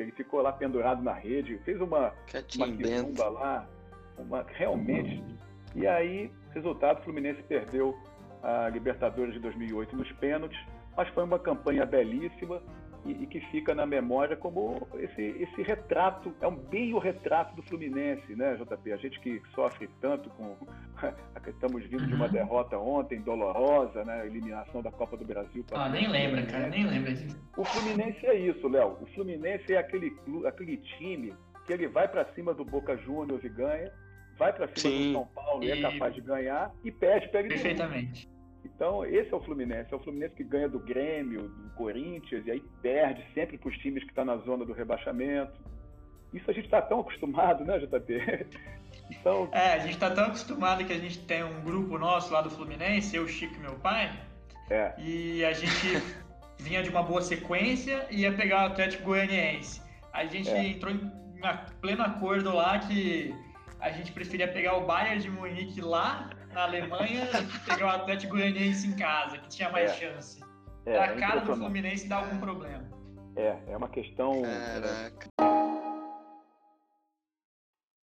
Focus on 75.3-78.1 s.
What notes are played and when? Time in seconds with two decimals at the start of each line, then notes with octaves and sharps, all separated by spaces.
75.39 D#4 G#5